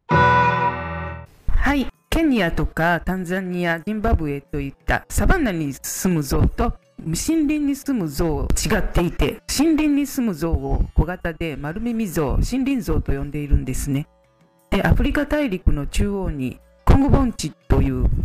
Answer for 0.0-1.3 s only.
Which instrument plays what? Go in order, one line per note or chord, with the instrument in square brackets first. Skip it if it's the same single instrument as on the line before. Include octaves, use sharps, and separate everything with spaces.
[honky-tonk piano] E2 B2 F#3 [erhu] B4